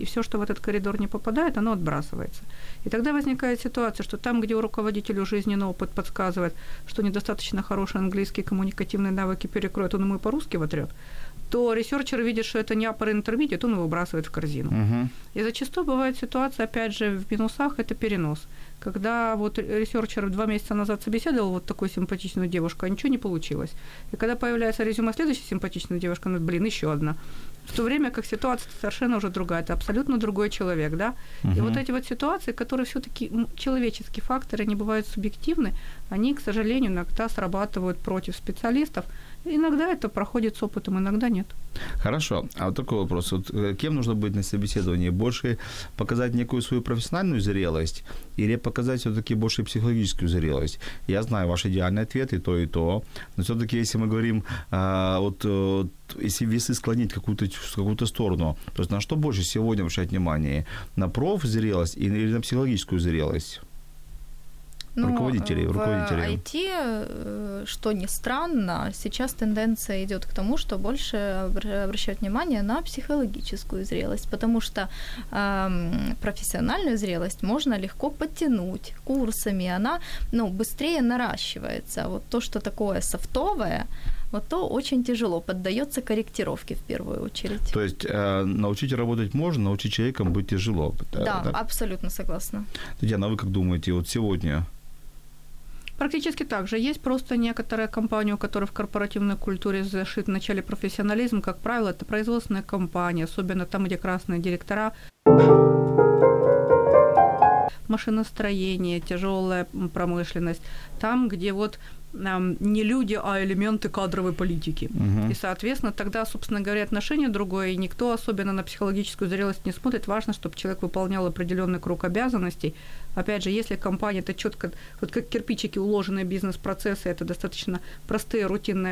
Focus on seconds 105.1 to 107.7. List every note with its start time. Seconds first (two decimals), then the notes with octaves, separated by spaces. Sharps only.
105.26 C3 D#3 G3 C4 A4
105.38 A#4
105.49 G4 A4
105.98 G#4 A#4
106.22 A#4 C5
106.41 C5
106.46 B4 C#5
106.70 A#4 C5
106.86 C#5
106.93 C5 D5
107.17 F5 G5
107.42 F#5 G#5